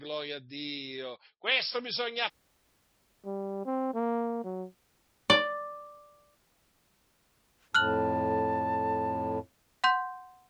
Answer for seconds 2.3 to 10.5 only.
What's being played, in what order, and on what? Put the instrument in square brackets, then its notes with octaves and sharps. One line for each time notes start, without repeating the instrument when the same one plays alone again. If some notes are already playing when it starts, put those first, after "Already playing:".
[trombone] G3
C4
A#3
F#3
[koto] D5
[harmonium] F2 A2 [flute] A5 [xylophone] F6 F#6 F#7
[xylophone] F#5 C6 G6